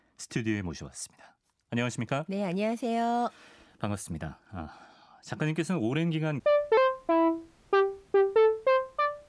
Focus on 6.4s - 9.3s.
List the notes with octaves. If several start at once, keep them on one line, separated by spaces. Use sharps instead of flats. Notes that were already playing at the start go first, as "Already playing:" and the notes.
D5
A4
C5
E4
G4
G4
A4
C5
D5